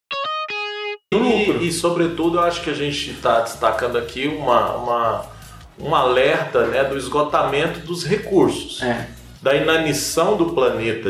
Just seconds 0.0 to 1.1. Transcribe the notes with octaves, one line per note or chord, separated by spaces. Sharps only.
C#5
D#5
G#4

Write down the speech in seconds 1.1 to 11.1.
e, e, sobretudo, eu acho que a gente está destacando aqui uma, uma, um alerta né, do esgotamento dos recursos. É. Da inanição do planeta,